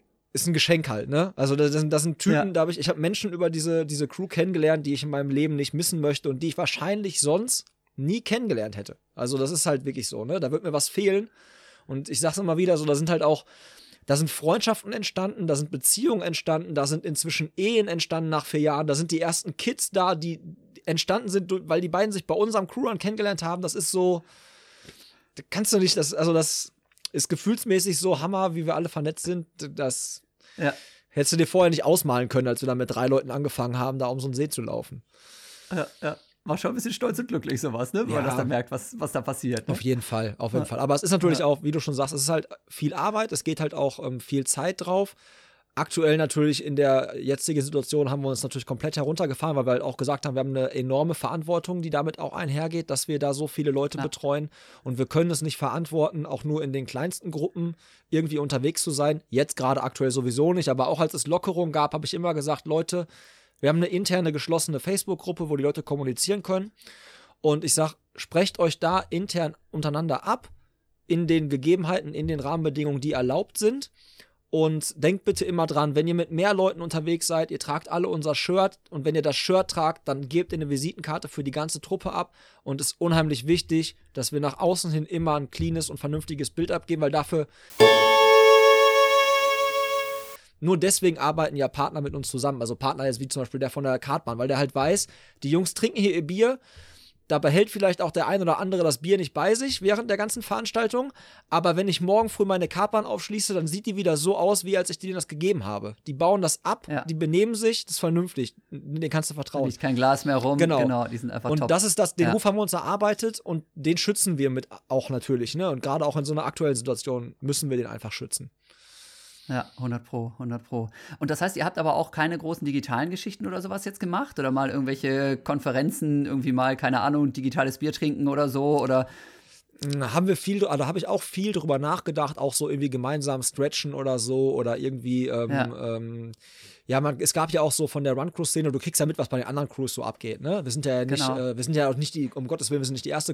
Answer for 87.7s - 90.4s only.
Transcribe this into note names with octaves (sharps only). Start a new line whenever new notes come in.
A4 C#5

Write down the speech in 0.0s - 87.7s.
ist ein Geschenk halt, ne? Also das sind, das sind Typen, Ja. da habe ich, ich habe Menschen über diese, diese Crew kennengelernt, die ich in meinem Leben nicht missen möchte und die ich wahrscheinlich sonst nie kennengelernt hätte. Also das ist halt wirklich so, ne? Da wird mir was fehlen. Und ich sag's immer wieder so, da sind halt auch, da sind Freundschaften entstanden, da sind Beziehungen entstanden, da sind inzwischen Ehen entstanden nach vier Jahren, da sind die ersten Kids da, die entstanden sind, weil die beiden sich bei unserem Crewrun kennengelernt haben. Das ist so, da kannst du nicht, das, also das ist gefühlsmäßig so Hammer, wie wir alle vernetzt sind. Das Ja. hättest du dir vorher nicht ausmalen können, als wir da mit drei Leuten angefangen haben, da um so einen See zu laufen. Ja, ja. War schon ein bisschen stolz und glücklich, sowas, ne? Wenn Ja. man das dann merkt, was, was da passiert. Ne? Auf jeden Fall, auf jeden Fall. Aber es ist natürlich Ja. auch, wie du schon sagst, es ist halt viel Arbeit, es geht halt auch ähm, viel Zeit drauf. Aktuell natürlich in der jetzigen Situation haben wir uns natürlich komplett heruntergefahren, weil wir halt auch gesagt haben, wir haben eine enorme Verantwortung, die damit auch einhergeht, dass wir da so viele Leute Ja. betreuen und wir können es nicht verantworten, auch nur in den kleinsten Gruppen irgendwie unterwegs zu sein. Jetzt gerade aktuell sowieso nicht, aber auch als es Lockerung gab, habe ich immer gesagt, Leute, wir haben eine interne geschlossene Facebook-Gruppe, wo die Leute kommunizieren können. Und ich sag, sprecht euch da intern untereinander ab, in den Gegebenheiten, in den Rahmenbedingungen, die erlaubt sind. Und denkt bitte immer dran, wenn ihr mit mehr Leuten unterwegs seid, ihr tragt alle unser Shirt und wenn ihr das Shirt tragt, dann gebt ihr eine Visitenkarte für die ganze Truppe ab und es ist unheimlich wichtig, dass wir nach außen hin immer ein cleanes und vernünftiges Bild abgeben, weil dafür,